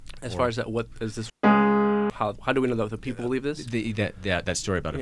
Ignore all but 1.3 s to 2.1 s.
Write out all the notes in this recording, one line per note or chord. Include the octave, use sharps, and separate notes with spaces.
C#2 G#3 G#4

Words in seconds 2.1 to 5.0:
How, how do we know that the people believe this? The, that, that that story about yeah.